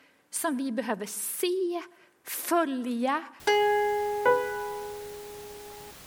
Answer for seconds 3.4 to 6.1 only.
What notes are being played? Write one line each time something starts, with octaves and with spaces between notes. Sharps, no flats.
G#4
B4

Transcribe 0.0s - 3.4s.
som vi behöver se, följa,